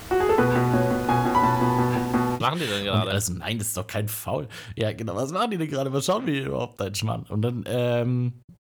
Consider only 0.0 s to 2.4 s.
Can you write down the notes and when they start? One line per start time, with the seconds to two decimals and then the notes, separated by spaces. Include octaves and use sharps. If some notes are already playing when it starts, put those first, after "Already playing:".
0.11 F#4
0.20 G#4
0.29 A4
0.38 B2 B4
0.55 B2
0.73 B2 C#5
0.91 B2
1.09 B2 G#5
1.25 B2
1.35 B5
1.43 B2 A5
1.61 B2
1.78 B2
1.96 B2
2.14 B2